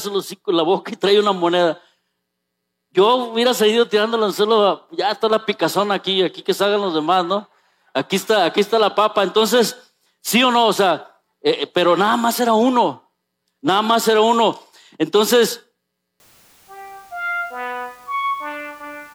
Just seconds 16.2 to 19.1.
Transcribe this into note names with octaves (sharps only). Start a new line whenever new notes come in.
G4
F5
B3
C#6
D4
D4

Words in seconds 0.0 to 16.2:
el hocico la boca y trae una moneda. Yo hubiera seguido tirando el anzuelo, ya está la picazón aquí, aquí que salgan los demás, ¿no? Aquí está, aquí está la papa. Entonces, sí o no, o sea, eh, pero nada más era uno, nada más era uno. Entonces,